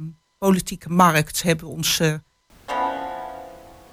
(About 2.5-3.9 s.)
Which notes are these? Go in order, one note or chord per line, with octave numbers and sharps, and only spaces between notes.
E3 F3 B3 C#4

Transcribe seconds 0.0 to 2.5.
politieke markt, hebben, we ons, eh,